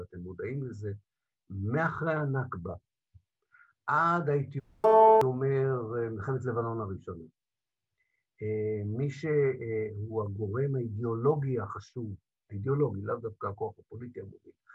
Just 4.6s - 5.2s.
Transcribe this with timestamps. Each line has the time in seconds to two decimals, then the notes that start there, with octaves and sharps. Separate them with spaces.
4.84 A3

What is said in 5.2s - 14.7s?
אומר, מלחמת לבנון הראשונה. אה, מי שהוא הגורם האידיאולוגי החשוב, האידיאולוגי, לאו דווקא הכוח הפוליטי המוביל,